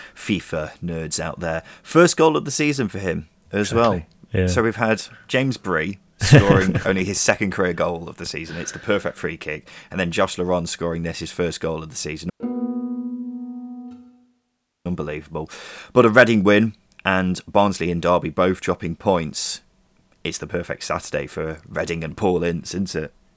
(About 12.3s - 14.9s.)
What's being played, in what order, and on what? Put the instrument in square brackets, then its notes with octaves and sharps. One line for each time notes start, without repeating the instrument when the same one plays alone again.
[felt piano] A#3 B3 F#4 A#4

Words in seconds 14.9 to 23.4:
Unbelievable. But a Reading win and Barnsley and Derby both dropping points. It's the perfect Saturday for Reading and Paul Ince, isn't it?